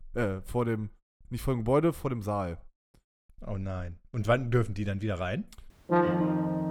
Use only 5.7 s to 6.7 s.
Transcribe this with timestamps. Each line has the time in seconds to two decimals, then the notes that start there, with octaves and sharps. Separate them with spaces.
5.90 D#3 F3
6.05 F2
6.20 D#4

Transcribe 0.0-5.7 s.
Äh, vor dem, nicht vor dem Gebäude, vor dem Saal. Oh nein. Und wann dürfen die dann wieder rein?